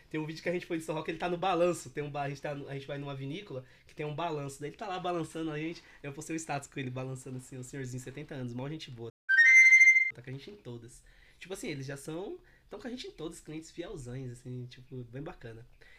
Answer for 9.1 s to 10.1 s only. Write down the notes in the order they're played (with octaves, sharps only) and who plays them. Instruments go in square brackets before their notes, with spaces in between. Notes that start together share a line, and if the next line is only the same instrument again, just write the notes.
[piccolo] G6
A#6
C7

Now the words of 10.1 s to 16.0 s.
tá com a gente em todas. Tipo assim, eles já são. Estão com a gente em todas, clientes fielzães, assim, tipo, bem bacana.